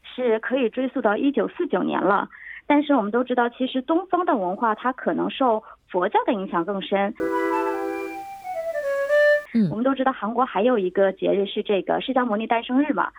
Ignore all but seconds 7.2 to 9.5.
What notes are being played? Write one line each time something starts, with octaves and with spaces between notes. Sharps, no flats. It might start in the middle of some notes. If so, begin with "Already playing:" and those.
Already playing: E4 G4 B4
B5
A5
A5
G5
F#5
E5
E5
D5
C#5
D5